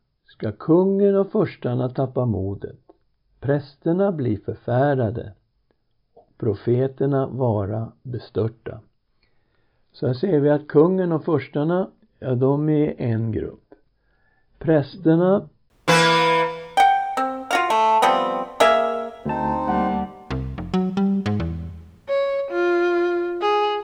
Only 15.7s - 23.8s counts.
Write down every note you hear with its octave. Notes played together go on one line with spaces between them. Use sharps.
E3 A#3 B4
F#5 G5
C4
F4 F#4 F5
A3
F3 G3 B3 C4
A#3 G#4 E5 F5
D2 C4 D#4 C5 A5
G3 A#3 F#5
C2
F1
F#3
G3
G#2
E2
C#5
F4
G#4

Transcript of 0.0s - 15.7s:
ska kungen och förstarna tappa modet, prästerna bli förfärade och profeterna vara bestörta. Så här ser vi att kungen och förstarna, ja de är en grupp. Prästerna,